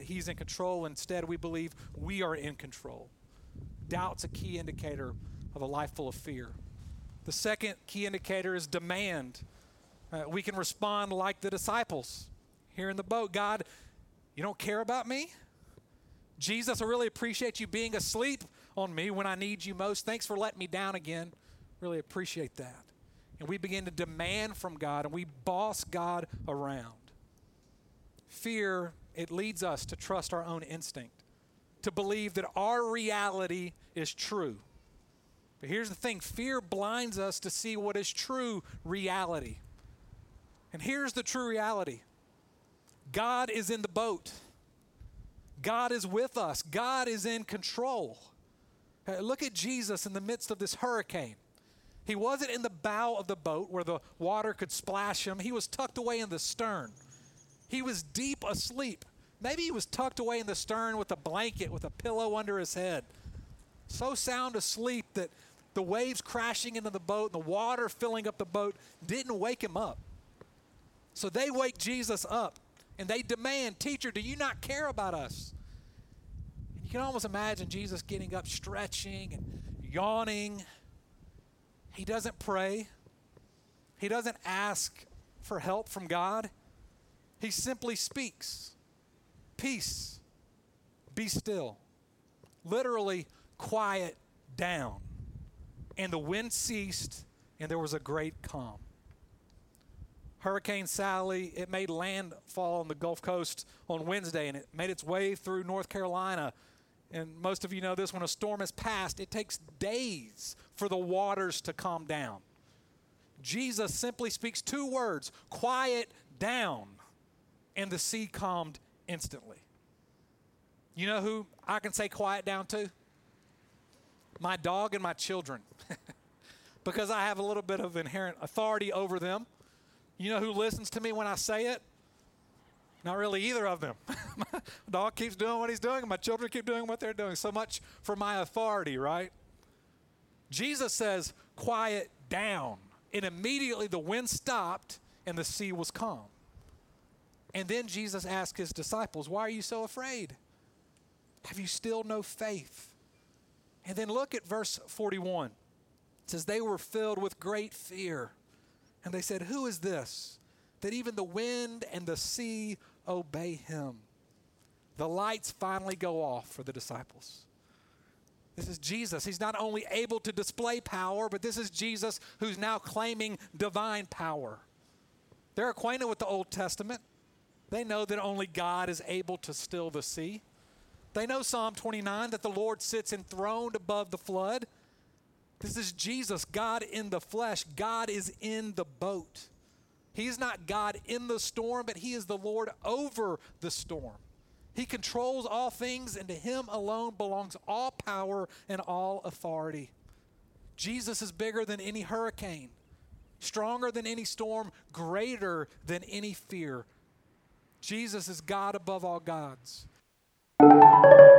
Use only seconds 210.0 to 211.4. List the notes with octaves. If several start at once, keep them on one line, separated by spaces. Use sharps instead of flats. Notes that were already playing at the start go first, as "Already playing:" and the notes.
D4 A4 F#5
G5
A5
B5
C#5
D5
C#5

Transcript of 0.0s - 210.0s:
He's in control. Instead, we believe we are in control. Doubt's a key indicator of a life full of fear. The second key indicator is demand. Uh, we can respond like the disciples here in the boat God, you don't care about me? Jesus, I really appreciate you being asleep on me when I need you most. Thanks for letting me down again. Really appreciate that. And we begin to demand from God and we boss God around. Fear, it leads us to trust our own instinct, to believe that our reality is true. But here's the thing fear blinds us to see what is true reality. And here's the true reality God is in the boat. God is with us, God is in control. Look at Jesus in the midst of this hurricane. He wasn't in the bow of the boat where the water could splash him, he was tucked away in the stern. He was deep asleep. Maybe he was tucked away in the stern with a blanket with a pillow under his head. So sound asleep that the waves crashing into the boat and the water filling up the boat didn't wake him up. So they wake Jesus up and they demand, Teacher, do you not care about us? And you can almost imagine Jesus getting up, stretching and yawning. He doesn't pray, he doesn't ask for help from God. He simply speaks Peace, be still. Literally, quiet down. And the wind ceased, and there was a great calm. Hurricane Sally, it made landfall on the Gulf Coast on Wednesday and it made its way through North Carolina. And most of you know this when a storm has passed, it takes days for the waters to calm down. Jesus simply speaks two words quiet down, and the sea calmed instantly. You know who I can say quiet down to? My dog and my children. because I have a little bit of inherent authority over them. You know who listens to me when I say it? Not really either of them. my dog keeps doing what he's doing, and my children keep doing what they're doing. So much for my authority, right? Jesus says, Quiet down. And immediately the wind stopped and the sea was calm. And then Jesus asked his disciples, Why are you so afraid? Have you still no faith? And then look at verse 41. It says, They were filled with great fear and they said, Who is this? That even the wind and the sea obey him. The lights finally go off for the disciples. This is Jesus. He's not only able to display power, but this is Jesus who's now claiming divine power. They're acquainted with the Old Testament. They know that only God is able to still the sea. They know Psalm 29 that the Lord sits enthroned above the flood. This is Jesus, God in the flesh. God is in the boat. He's not God in the storm, but He is the Lord over the storm. He controls all things, and to Him alone belongs all power and all authority. Jesus is bigger than any hurricane, stronger than any storm, greater than any fear. Jesus is God above all gods.